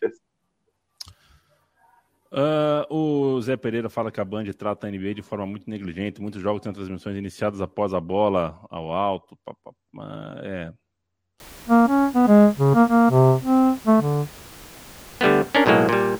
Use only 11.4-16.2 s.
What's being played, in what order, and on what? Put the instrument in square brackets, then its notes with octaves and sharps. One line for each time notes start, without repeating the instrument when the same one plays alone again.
[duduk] A#3
C#4
B3
G#3
C#3
A#3
A#3
C3
C4
A3
D3
[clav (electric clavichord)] D3 G3 A3 B3
C#4 D4 A#4
B1 A2 F#3 G#3 A#3
A#2 G3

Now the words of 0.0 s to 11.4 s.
Assim. Uh, o Zé Pereira fala que a Band trata a NBA de forma muito negligente. Muitos jogos têm transmissões iniciadas após a bola ao alto. Pá, pá, pá, é.